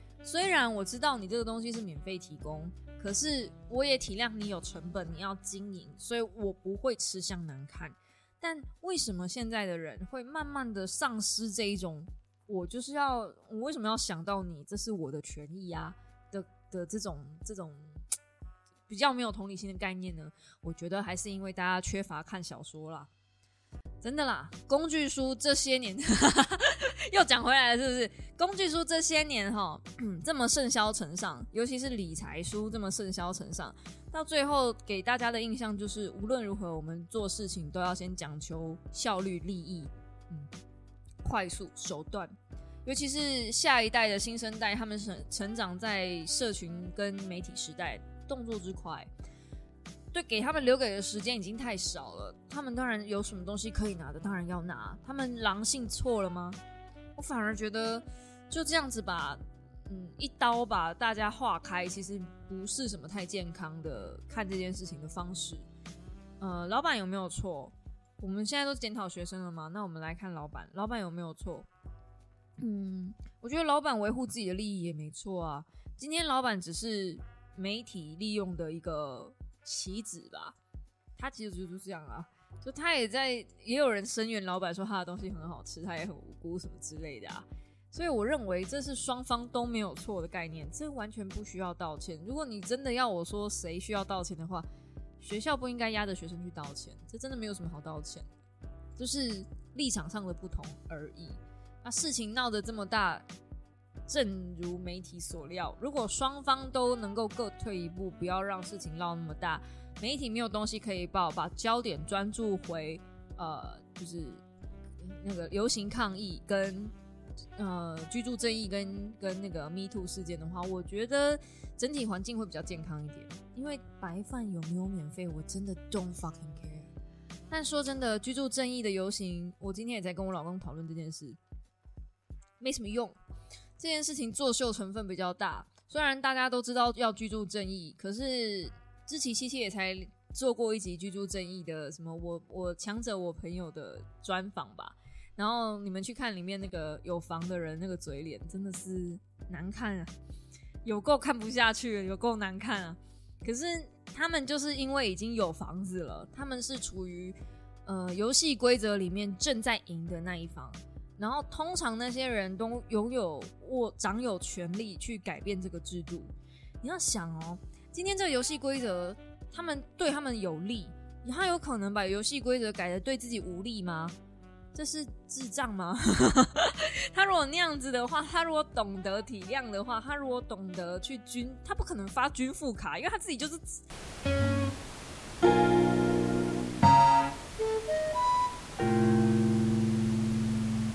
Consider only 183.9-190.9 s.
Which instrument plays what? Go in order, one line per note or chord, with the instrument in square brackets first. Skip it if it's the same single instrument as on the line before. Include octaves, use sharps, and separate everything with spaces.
[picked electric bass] F2 [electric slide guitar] C#4
[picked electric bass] G2 A#3 D4
[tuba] B1 [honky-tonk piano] F4 A#4 G#5
[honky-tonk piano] C#3 [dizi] A#5
[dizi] A4
D#5
B5
[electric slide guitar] A2 C3 F4 A#4 G5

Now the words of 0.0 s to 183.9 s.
虽然我知道你这个东西是免费提供，可是我也体谅你有成本，你要经营，所以我不会吃相难看。但为什么现在的人会慢慢的丧失这一种，我就是要，我为什么要想到你，这是我的权益啊的的这种这种比较没有同理心的概念呢？我觉得还是因为大家缺乏看小说啦。真的啦，工具书这些年又讲回来了，是不是？工具书这些年哈，这么盛销尘上，尤其是理财书这么盛销尘上，到最后给大家的印象就是，无论如何，我们做事情都要先讲求效率、利益，嗯，快速手段。尤其是下一代的新生代，他们成成长在社群跟媒体时代，动作之快。对，给他们留给的时间已经太少了。他们当然有什么东西可以拿的，当然要拿。他们狼性错了吗？我反而觉得就这样子把，嗯，一刀把大家划开，其实不是什么太健康的看这件事情的方式。呃，老板有没有错？我们现在都检讨学生了吗？那我们来看老板，老板有没有错？嗯，我觉得老板维护自己的利益也没错啊。今天老板只是媒体利用的一个。棋子吧，他其实就是这样啊，就他也在，也有人声援老板说他的东西很好吃，他也很无辜什么之类的啊，所以我认为这是双方都没有错的概念，这完全不需要道歉。如果你真的要我说谁需要道歉的话，学校不应该压着学生去道歉，这真的没有什么好道歉，就是立场上的不同而已。那事情闹得这么大。正如媒体所料，如果双方都能够各退一步，不要让事情闹那么大，媒体没有东西可以报，把焦点专注回呃，就是那个游行抗议跟 呃居住正义跟跟那个 Me Too 事件的话，我觉得 整体环境会比较健康一点。因为白饭有没有免费，我真的 don't fucking care。但说真的，居住正义的游行，我今天也在跟我老公讨论这件事。没什么用。这件事情作秀成分比较大。虽然大家都知道要居住正义，可是知其七七也才做过一集居住正义的什么我我强者我朋友的专访吧。然后你们去看里面那个有房的人那个嘴脸，真的是难看啊，有够看不下去，有够难看啊。可是他们就是因为已经有房子了，他们是处于呃游戏规则里面正在赢的那一方。然后通常那些人都拥有握掌有权利去改变这个制度。你要想哦，今天这个游戏规则他们对他们有利，他有可能把游戏规则改的对自己无利吗？这是智障吗？他如果那样子的话，他如果懂得体谅的话，他如果懂得去军，他不可能发军富卡，因为他自己就是